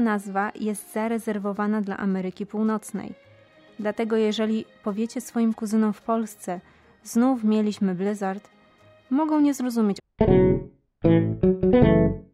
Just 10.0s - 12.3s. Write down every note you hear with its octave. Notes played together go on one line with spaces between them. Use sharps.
A3
E1 E2 C#3 F#3
A1 A2 E3
F#3
F#3
B3
F#1 F#2 C#3 E3 A3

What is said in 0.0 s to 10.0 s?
nazwa jest zarezerwowana dla Ameryki Północnej. Dlatego jeżeli powiecie swoim kuzynom w Polsce, znów mieliśmy blizzard, mogą nie zrozumieć